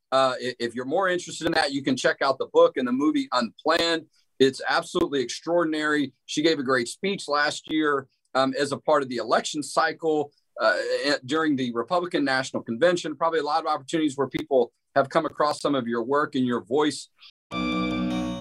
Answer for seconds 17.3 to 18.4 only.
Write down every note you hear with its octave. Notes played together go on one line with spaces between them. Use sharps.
B1 D6
B1
B1
F#3